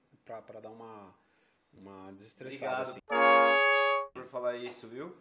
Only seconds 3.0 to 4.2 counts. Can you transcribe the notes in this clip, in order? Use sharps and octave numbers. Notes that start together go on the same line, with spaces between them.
A#3 C#4 F4 G#4 C#5